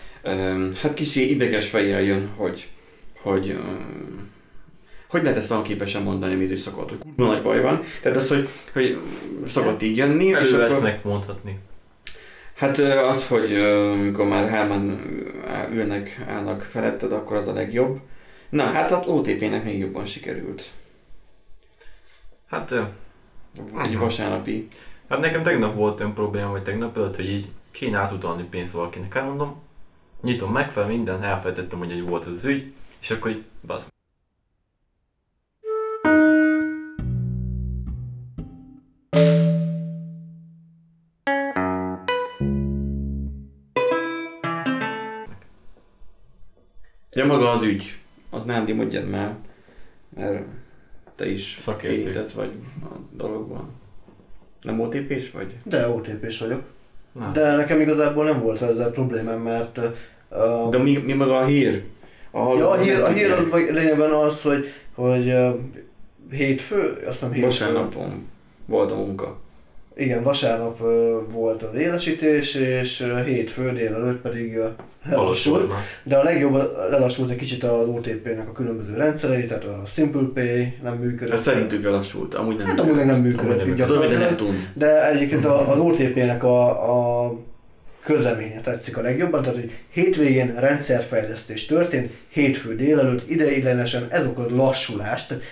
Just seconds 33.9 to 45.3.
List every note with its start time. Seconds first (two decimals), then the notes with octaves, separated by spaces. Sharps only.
35.65 A4
36.05 D#4 F#6
36.99 B1
37.87 D2 B2
38.38 C4 D4
39.13 E3 C#4 A4 D5
41.27 C#4
41.56 F#2
42.08 B4
42.40 C#2
43.76 B4
43.91 E4
44.44 E3
44.66 C4
44.81 A3